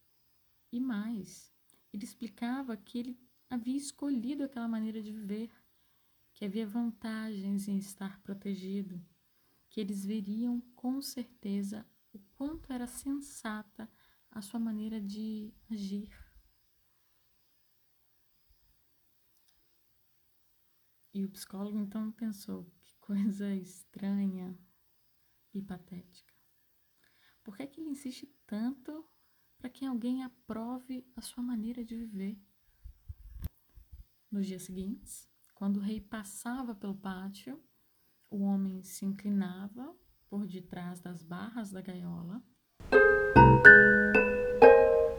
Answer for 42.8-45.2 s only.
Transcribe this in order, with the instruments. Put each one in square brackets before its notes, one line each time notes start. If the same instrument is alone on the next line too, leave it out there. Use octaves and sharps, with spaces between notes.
[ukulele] G#4 C5
[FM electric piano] C2 A2 C3 [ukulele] B4 A#5
[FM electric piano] G#3 [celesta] F#6 G6 A6
[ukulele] B4 [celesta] E7
[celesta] A#4 [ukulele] C5 D#5 G#5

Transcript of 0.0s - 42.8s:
E mais, ele explicava que ele havia escolhido aquela maneira de viver, que havia vantagens em estar protegido, que eles veriam com certeza o quanto era sensata a sua maneira de agir. E o psicólogo então pensou: que coisa estranha e patética. Por que, é que ele insiste tanto para que alguém aprove a sua maneira de viver? Nos dias seguintes, quando o rei passava pelo pátio, o homem se inclinava por detrás das barras da gaiola,